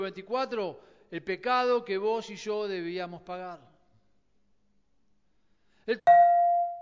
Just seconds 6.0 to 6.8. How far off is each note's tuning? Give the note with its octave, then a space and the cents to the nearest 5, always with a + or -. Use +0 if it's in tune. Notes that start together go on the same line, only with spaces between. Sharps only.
F5 -10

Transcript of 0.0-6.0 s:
24, el pecado que vos y yo debíamos pagar. Él